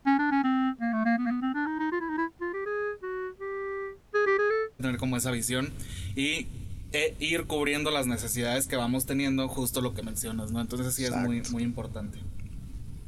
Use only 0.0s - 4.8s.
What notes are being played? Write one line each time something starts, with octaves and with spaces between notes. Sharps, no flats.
C#4
D4
C#4
C4
A#3
A3
A#3
B3
A#3
B3
C4
D4
D#4
D#4
F4
E4
D#4
E4
F4
G4
G#4
F#4
G4
G#4
G4
G#4
A4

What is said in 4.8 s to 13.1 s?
tener como esa visión y e ir cubriendo las necesidades que vamos teniendo, justo lo que mencionas, ¿no? Entonces sí es muy, muy importante.